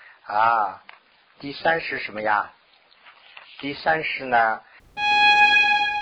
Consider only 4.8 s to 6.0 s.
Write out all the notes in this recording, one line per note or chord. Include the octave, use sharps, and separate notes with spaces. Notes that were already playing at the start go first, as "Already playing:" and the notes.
G#5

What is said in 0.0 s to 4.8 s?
啊，第三是什么呀？第三是呢？